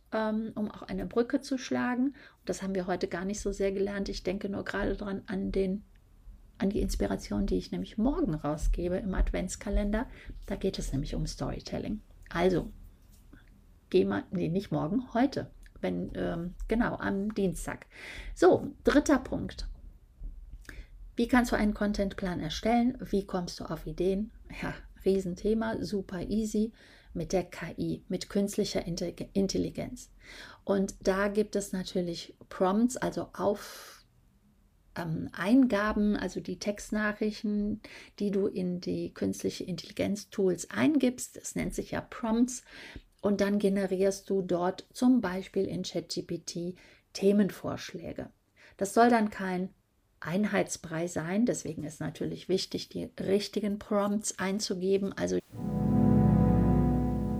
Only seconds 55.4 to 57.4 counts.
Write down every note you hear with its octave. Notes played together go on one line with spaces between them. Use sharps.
B1 A2 D3 F3 G#3 B3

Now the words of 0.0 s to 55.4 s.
ähm, um auch eine Brücke zu schlagen. Und das haben wir heute gar nicht so sehr gelernt. Ich denke nur gerade dran an den an die Inspiration, die ich nämlich morgen rausgebe im Adventskalender. Da geht es nämlich um Storytelling. Also, geh mal, nee, nicht morgen, heute. Wenn, ähm, genau, am Dienstag. So, dritter Punkt. Wie kannst du einen Contentplan erstellen? Wie kommst du auf Ideen? Ja, Riesenthema, super easy mit der KI, mit künstlicher Intelligenz. Und da gibt es natürlich Prompts, also auf ähm, Eingaben, also die Textnachrichten, die du in die künstliche Intelligenz-Tools eingibst. Das nennt sich ja Prompts. Und dann generierst du dort zum Beispiel in ChatGPT Themenvorschläge. Das soll dann kein Einheitsbrei sein. Deswegen ist natürlich wichtig, die richtigen Prompts einzugeben, also